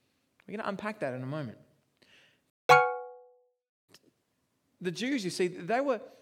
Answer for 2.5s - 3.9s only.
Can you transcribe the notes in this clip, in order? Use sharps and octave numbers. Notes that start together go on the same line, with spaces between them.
B4 F#5 G#5 C#6 F6 C#7